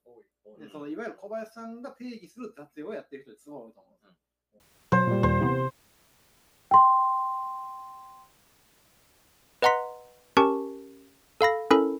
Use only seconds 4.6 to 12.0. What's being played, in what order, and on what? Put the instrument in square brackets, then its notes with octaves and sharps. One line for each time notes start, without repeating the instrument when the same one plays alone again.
[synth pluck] F#2 B2 F#3 [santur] C5
[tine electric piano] A#2 G3
[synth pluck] D#2 [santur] C5
[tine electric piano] C3 [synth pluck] E3 B3
[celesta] G5 C6
[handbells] B4 D#5 F#5 A#5 C6 B6
C#4 G4 A#4 A5 C#6
A4 F5 B5 A#6
C#4 E4 A4 A#4 B5